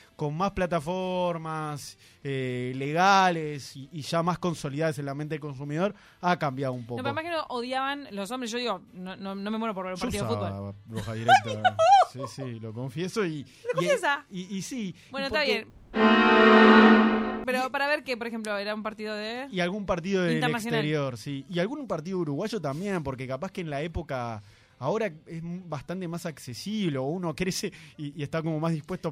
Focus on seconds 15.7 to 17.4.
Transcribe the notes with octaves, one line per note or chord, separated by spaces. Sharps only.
A3 A#3 C4 D#4 F#4